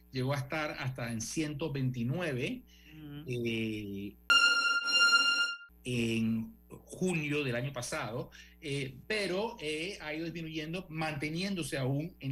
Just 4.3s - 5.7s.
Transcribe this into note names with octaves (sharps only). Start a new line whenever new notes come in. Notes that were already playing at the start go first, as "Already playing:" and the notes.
Already playing: F6
F6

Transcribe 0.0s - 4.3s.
llegó a estar hasta en 129 eh,